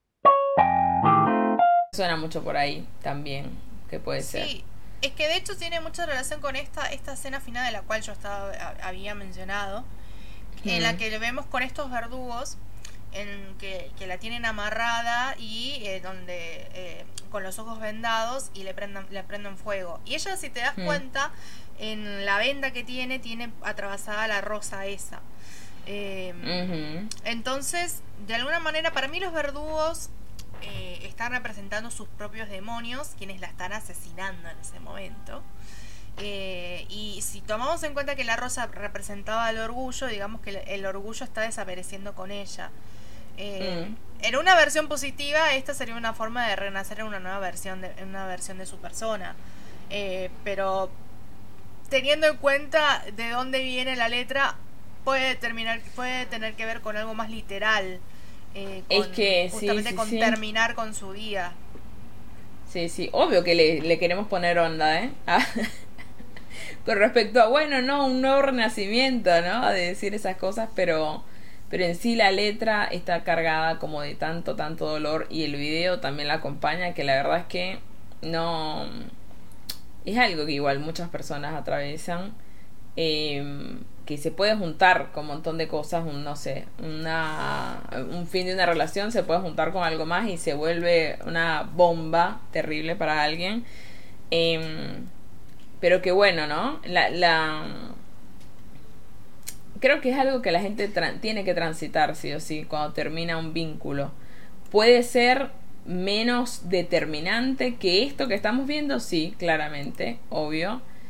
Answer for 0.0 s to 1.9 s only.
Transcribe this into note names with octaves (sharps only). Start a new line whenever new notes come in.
C#5
F2 D#5 G5 G#5
A2 D#3 E3 G4 G#4
A3 C4 D#4 F4
F5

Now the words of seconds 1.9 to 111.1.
suena mucho por ahí también, que puede ser. Sí, es que de hecho tiene mucha relación con esta, esta escena final de la cual yo estaba, había mencionado, en la que le vemos con estos verdugos en que, la tienen amarrada y eh, donde eh, con los ojos vendados y le prendan, le prenden fuego. Y ella, si te das mm. cuenta, en la venda que tiene, tiene atravesada la rosa esa. Em, entonces, de alguna manera, para mí los verdugos eh, están representando sus propios demonios, quienes la están asesinando en ese momento. Eh, y si tomamos en cuenta que la rosa representaba el orgullo, digamos que el, orgullo está desapareciendo con ella. Eh, mm. En una versión positiva, esta sería una forma de renacer en una nueva versión de, una versión de su persona. pero teniendo en cuenta de dónde viene la letra, puede terminar, puede tener que ver con algo más literal. Eh, es que justamente con terminar con su día. Sí, sí, obvio que le, queremos poner onda, ¿eh? Ah, con respecto a, bueno, no, un nuevo renacimiento, ¿no? De decir esas cosas, pero, pero en sí la letra está cargada como de tanto, tanto dolor y el video también la acompaña, que la verdad es que no... Es algo que igual muchas personas atraviesan. Eh, se puede juntar con un montón de cosas, un, no sé, una, un fin de una relación se puede juntar con algo más y se vuelve una bomba terrible para alguien. Em, pero que bueno, ¿no? La, la, creo que es algo que la gente tiene que transitar, sí o sí, cuando termina un vínculo. Puede ser menos determinante que esto que estamos viendo, sí, claramente, obvio.